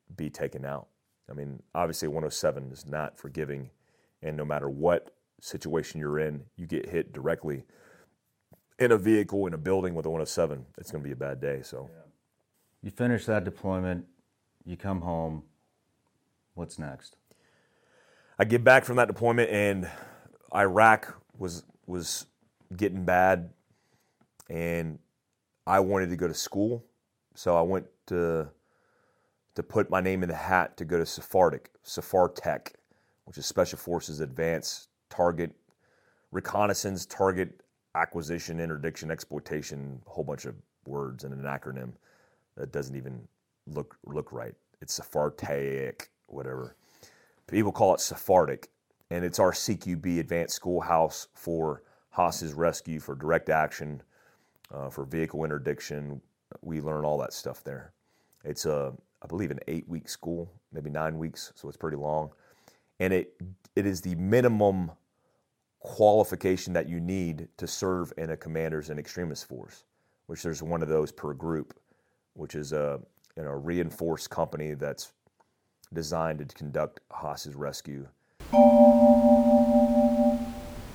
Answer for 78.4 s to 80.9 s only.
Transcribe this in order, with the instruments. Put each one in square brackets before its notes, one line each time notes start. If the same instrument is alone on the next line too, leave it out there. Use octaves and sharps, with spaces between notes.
[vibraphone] A#3 B3 D5 G5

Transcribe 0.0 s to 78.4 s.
be taken out. I mean, obviously, 107 is not forgiving, and no matter what situation you're in, you get hit directly in a vehicle in a building with a 107, it's going to be a bad day. So, yeah. you finish that deployment, you come home. What's next? I get back from that deployment, and Iraq was was getting bad. and I wanted to go to school, so I went to to put my name in the hat to go to Sephardic, Sephartech, which is Special Forces Advanced Target Reconnaissance Target Acquisition Interdiction Exploitation, a whole bunch of words and an acronym that doesn't even look look right. It's Sephartaic, whatever. People call it Sephardic, and it's our CQB Advanced Schoolhouse for hostage rescue, for direct action, uh, for vehicle interdiction. We learn all that stuff there. It's a, I believe, an eight-week school, maybe nine weeks, so it's pretty long, and it it is the minimum qualification that you need to serve in a commanders in extremis force, which there's one of those per group, which is a you know, reinforced company that's designed to conduct hostage rescue